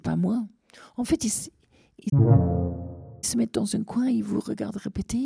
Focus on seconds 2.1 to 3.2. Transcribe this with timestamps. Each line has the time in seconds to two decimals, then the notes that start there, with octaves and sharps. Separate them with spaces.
2.12 C#3
2.18 A2
2.24 A#2
2.30 C#3
2.35 F2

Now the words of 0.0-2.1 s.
pas moins. En fait, il, se- il